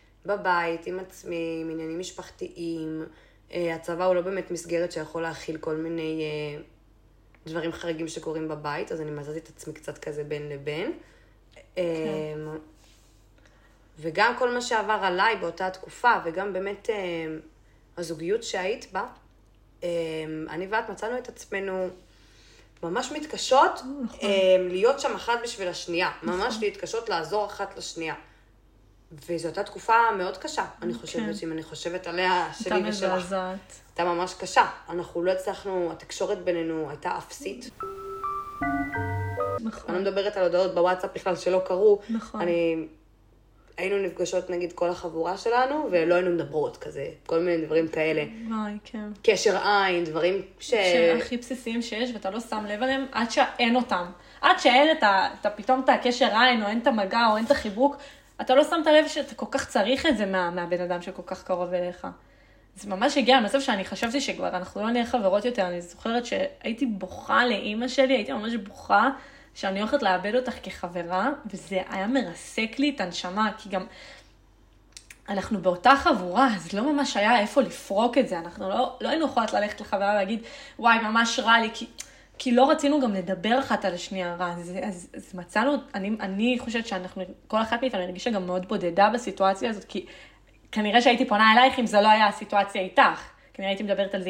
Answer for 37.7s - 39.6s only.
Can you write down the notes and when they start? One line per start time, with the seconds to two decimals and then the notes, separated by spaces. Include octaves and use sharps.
37.80 G4 E6
38.24 D6
38.61 G1 C#4 D4 F5 F#6 B6
38.93 G2 A4 A#5 G6 B6
39.37 B4 D5 D#6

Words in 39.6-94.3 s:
נכון. אני לא מדברת על הודעות בוואטסאפ בכלל שלא קרו. נכון. אני... היינו נפגשות נגיד כל החבורה שלנו, ולא היינו מדברות כזה, כל מיני דברים כאלה. וואי, כן. קשר עין, דברים ש... שהכי בסיסיים שיש, ואתה לא שם לב אליהם עד שאין אותם. עד שאין את ה... את ה- פתאום את הקשר עין, או אין את המגע, או אין את החיבוק, אתה לא שמת לב שאתה כל כך צריך את זה מה, מהבן אדם שכל כך קרוב אליך. זה ממש הגיע למצב שאני חשבתי שכבר אנחנו לא נהיה חברות יותר, אני זוכרת שהייתי בוכה לאימא שלי, הייתי ממש בוכה שאני הולכת לאבד אותך כחברה, וזה היה מרסק לי את הנשמה, כי גם אנחנו באותה חבורה, אז לא ממש היה איפה לפרוק את זה, אנחנו לא, לא היינו יכולות ללכת לחברה ולהגיד, וואי, ממש רע לי, כי כי לא רצינו גם לדבר אחת על השנייה רע, אז, אז, אז מצאנו, אני, אני חושבת שאנחנו, כל אחת מאיתנו הרגישה גם מאוד בודדה בסיטואציה הזאת, כי כנראה שהייתי פונה אלייך אם זו לא היה הסיטואציה איתך, כנראה הייתי מדברת על זה